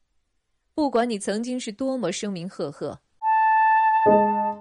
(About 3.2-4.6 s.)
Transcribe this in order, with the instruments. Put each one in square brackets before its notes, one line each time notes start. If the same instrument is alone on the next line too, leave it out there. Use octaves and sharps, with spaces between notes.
[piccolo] A5
[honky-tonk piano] G#3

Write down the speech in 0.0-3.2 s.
不管你曾经是多么声名赫赫，